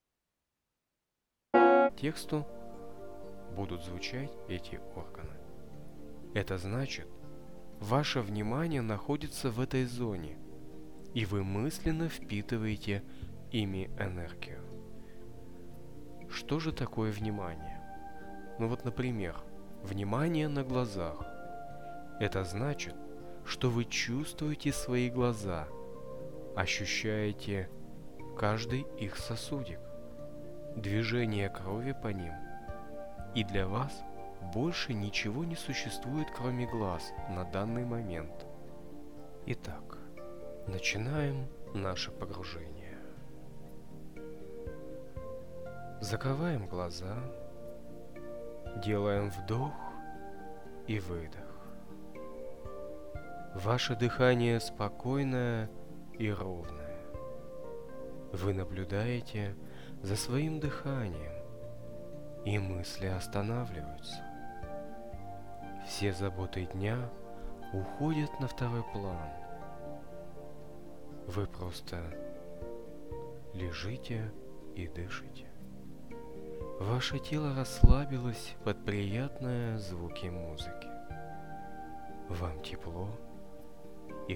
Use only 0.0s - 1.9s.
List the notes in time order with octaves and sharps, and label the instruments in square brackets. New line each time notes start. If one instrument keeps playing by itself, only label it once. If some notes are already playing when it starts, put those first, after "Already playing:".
[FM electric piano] B3 F4 F#5 [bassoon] C#4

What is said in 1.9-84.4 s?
тексту будут звучать эти органы. Это значит, ваше внимание находится в этой зоне, и вы мысленно впитываете ими энергию. Что же такое внимание? Ну вот, например, внимание на глазах. Это значит, что вы чувствуете свои глаза, ощущаете каждый их сосудик, движение крови по ним. И для вас больше ничего не существует, кроме глаз на данный момент. Итак, начинаем наше погружение. Закрываем глаза, делаем вдох и выдох. Ваше дыхание спокойное и ровное. Вы наблюдаете за своим дыханием, и мысли останавливаются. Все заботы дня уходят на второй план. Вы просто лежите и дышите. Ваше тело расслабилось под приятные звуки музыки. Вам тепло и